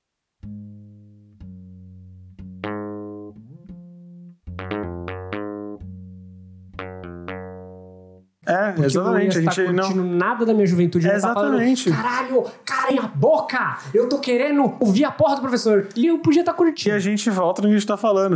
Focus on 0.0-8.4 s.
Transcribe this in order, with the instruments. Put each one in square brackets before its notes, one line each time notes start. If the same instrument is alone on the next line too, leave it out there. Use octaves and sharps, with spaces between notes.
[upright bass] G#2
F#2
F#2
G#2
A2
F3
F3
F2
F#2
G#2
F2
F#2
G#2
F#2
F2
F#2
F2
F#2